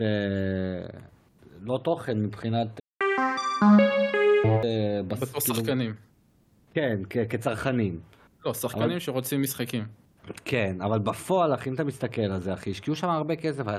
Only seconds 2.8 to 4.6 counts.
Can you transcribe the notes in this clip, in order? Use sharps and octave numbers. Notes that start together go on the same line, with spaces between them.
G4
C4
D6
G#3
C#5
G#4
A2